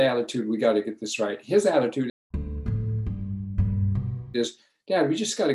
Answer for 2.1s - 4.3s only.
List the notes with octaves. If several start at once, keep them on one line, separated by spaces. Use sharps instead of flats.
D2
A2 F3
G2
G2 A#2
B2